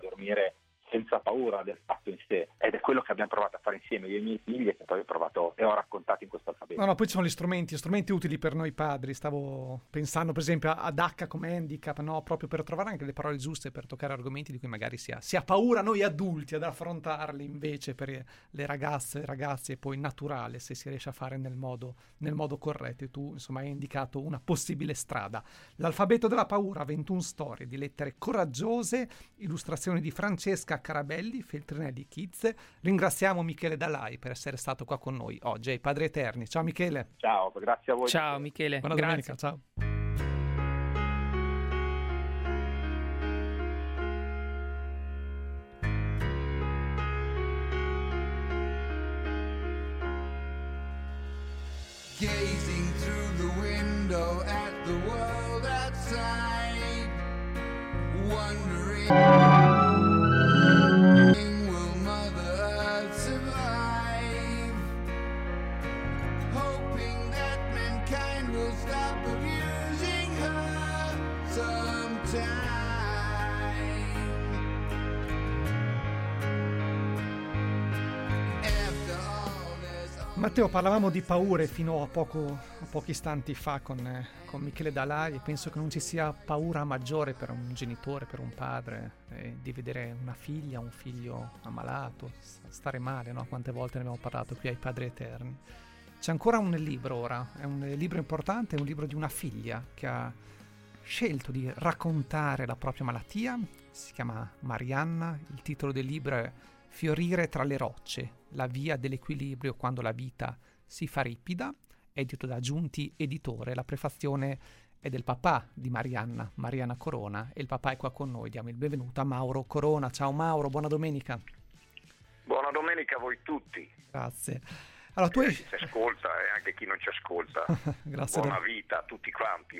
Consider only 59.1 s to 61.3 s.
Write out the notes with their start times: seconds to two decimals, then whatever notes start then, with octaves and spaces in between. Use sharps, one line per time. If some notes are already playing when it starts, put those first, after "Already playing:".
Already playing: F#2 D3 F3 C#5 F#5 G5 B5
59.23 D6
59.33 F#2
59.43 D#6
59.64 G#3 E6
59.93 E3
60.23 C3 F#6
60.32 G6
60.40 F#6
60.48 G6
60.54 C#4 F#6
60.83 F#3 G6
61.03 G6
61.13 B2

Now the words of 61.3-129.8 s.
Matteo, parlavamo di paure fino a, poco, a pochi istanti fa con, eh, con, Michele Dalai e penso che non ci sia paura maggiore per un genitore, per un padre, eh, di vedere una figlia, un figlio ammalato, stare male, no? Quante volte ne abbiamo parlato qui ai Padri Eterni. C'è ancora un libro ora, è un libro importante, è un libro di una figlia che ha scelto di raccontare la propria malattia, si chiama Marianna, il titolo del libro è Fiorire tra le rocce, la via dell'equilibrio quando la vita si fa ripida, edito da Giunti Editore, la prefazione è del papà di Marianna, Mariana Corona, e il papà è qua con noi, diamo il benvenuto a Mauro Corona. Ciao Mauro, buona domenica. Buona domenica a voi tutti. Grazie. Allora, tu hai... Chi ci ascolta e anche chi non ci ascolta. Grazie Buona da... vita a tutti quanti